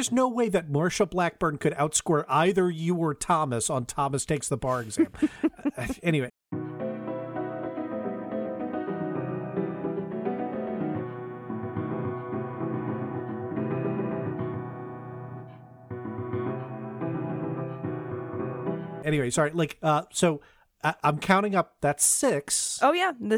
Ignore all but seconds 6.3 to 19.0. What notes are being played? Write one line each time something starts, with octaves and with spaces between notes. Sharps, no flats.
B2 D#3
A3 C4
C4 E4
D#4 F#4
C4 E4
B3 D#4
A3 C4
G3 B3
A3 C4
A3 C4
B3 D#4
D#4 F#4
E3 G3
D#3 F#3
C3 E3
D#3 F#3
E3 G3
E3 G3
E3 G3
F#3 A3
G3 B3
B3 D#4
A3 C4
F#3 A3
D#3 F#3
B2
A2
B2
B2 D#3
C3 E3
B2
A2 C3
C3 E3
B2 D#3
A2 C3
A2
B2
A2
B2
D#3
A2 C3
C3 E3
E3 G3
E3 G3
C3 E3
B2 D#3
B2 D#3
B2
B2
A2
B2
B2
A2 C3
C3 E3
D#3 F#3
D#3 F#3
C3 E3
C3 E3
B2 D#3
B2
B2
A2 C3
E3 G3